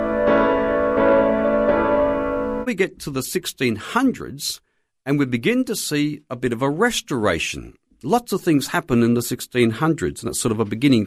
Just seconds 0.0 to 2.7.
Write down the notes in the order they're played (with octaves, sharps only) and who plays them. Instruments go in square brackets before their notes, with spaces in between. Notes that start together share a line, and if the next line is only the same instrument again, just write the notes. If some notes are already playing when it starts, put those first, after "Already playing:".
Already playing: [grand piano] A3 C#4 E4 B4 [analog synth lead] D5
[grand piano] A3 C#4 E4 B4
[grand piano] A3 C#4 E4 B4 [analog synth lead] C#5
[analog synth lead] D5
D5
[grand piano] A3 C#4 E4 B4 [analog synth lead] D5
[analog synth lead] D5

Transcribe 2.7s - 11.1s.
we get to the 1600s and we begin to see a bit of a restoration. Lots of things happen in the 1600s, and that's sort of a beginning